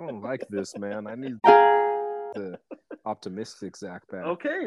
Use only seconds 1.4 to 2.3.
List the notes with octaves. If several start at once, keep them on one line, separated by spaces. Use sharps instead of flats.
G#4 F5 G5 A#5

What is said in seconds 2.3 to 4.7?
the optimistic Zach back. Okay,